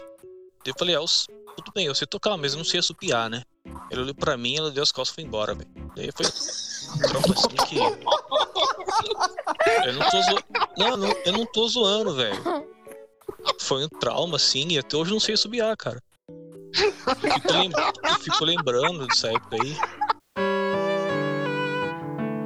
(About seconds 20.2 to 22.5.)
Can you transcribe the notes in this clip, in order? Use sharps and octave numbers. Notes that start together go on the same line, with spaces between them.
G3 C#5
E3 D5
D3 C#5
B4
E3
D3
A3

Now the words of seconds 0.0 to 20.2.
Eu falei, ah, tudo bem, eu sei tocar, mas eu não sei assopiar, né? Ela olhou pra mim, ela deu as costas e foi embora, velho. Daí foi. Troca assim que. Eu não tô. Não, não, eu não tô zoando, velho. Foi um trauma, assim, e até hoje eu não sei assobiar, cara. Eu fico, lem- eu fico lembrando dessa época aí.